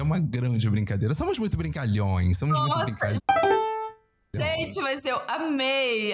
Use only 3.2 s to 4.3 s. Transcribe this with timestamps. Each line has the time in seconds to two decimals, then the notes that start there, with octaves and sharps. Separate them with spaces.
3.29 G5
3.36 E5
3.43 G4
3.50 A4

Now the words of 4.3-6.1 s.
gente, mas eu amei.